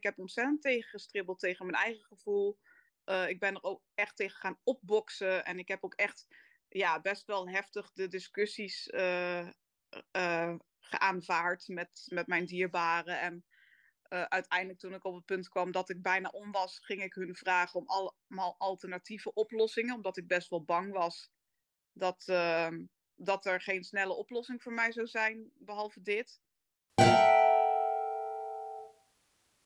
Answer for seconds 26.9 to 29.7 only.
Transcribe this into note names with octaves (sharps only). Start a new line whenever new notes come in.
A4 A#4 D5 E5 F#5 G5